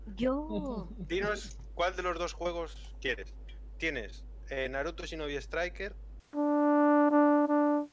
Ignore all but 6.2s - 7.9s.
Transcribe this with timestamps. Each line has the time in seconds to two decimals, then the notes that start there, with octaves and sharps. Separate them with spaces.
6.35 D4
7.11 D4
7.48 D4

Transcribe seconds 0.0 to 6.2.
Yo. Dinos cuál de los dos juegos quieres. Tienes eh, Naruto Shinobi Striker